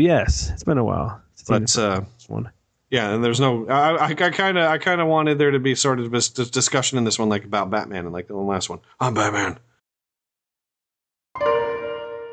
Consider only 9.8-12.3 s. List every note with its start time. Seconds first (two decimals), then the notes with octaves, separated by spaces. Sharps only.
11.35 C6
11.41 D5
11.46 A#4